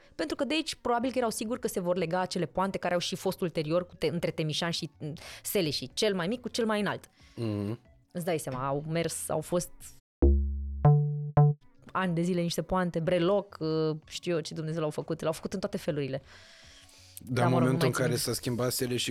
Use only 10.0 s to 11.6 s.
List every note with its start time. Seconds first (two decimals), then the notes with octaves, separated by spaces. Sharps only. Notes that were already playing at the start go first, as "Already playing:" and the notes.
10.22 C#2
10.85 D3
11.37 D3